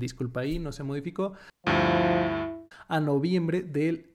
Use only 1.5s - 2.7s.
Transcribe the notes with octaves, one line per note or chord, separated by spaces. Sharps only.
D2 G2 F3 E4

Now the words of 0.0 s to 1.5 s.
disculpa ahí, no se modificó